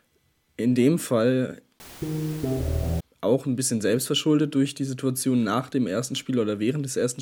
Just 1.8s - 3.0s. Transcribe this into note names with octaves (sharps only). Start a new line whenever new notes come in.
D#3
C3
D#1
E2